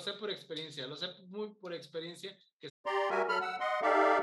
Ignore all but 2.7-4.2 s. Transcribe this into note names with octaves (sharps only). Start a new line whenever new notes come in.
G4 D5 A#5 C6
G3 F#4 A#4 E5 G#5
F#3 A4 B5 F6
F#5 E6
D#5 F#5 C6
D#4 G4 A4 D5 E5 F5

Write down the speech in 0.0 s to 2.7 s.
sé por experiencia, lo sé muy por experiencia, que